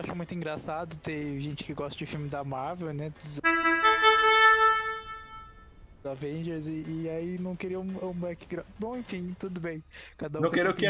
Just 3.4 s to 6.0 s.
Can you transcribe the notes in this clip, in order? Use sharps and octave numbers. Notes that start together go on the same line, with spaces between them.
E4
E4
A4
A4
A4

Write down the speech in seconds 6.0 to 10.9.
Avengers, e, e aí não queria um, um background. Bom, enfim, tudo bem. Cada um não sua o quê?